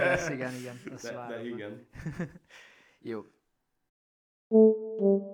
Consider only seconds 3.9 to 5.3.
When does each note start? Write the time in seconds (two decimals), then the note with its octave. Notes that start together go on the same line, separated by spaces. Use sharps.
4.53 A3
5.01 G3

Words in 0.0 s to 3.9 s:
lesz, igen, igen. Azt De, de igen. Jó.